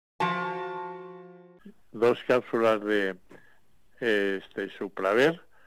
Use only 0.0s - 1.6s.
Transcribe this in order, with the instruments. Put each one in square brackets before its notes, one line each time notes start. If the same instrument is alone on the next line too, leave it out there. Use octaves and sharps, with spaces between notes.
[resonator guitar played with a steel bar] F3 F#4 A5